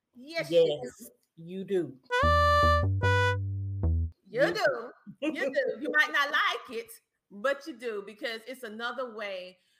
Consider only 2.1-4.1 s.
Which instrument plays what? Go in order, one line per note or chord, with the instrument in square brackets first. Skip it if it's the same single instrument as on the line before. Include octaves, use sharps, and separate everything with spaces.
[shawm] B4
[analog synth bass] E2 [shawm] D5
[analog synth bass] E2
G2
[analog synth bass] G2 [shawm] B4
[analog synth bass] E2